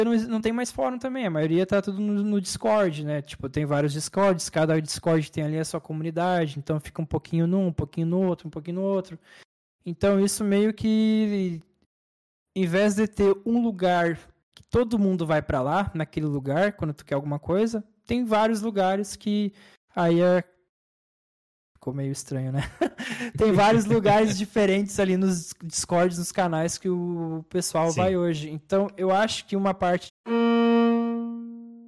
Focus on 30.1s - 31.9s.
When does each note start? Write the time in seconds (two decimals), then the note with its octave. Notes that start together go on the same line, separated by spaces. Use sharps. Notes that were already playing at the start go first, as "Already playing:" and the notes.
30.26 A#3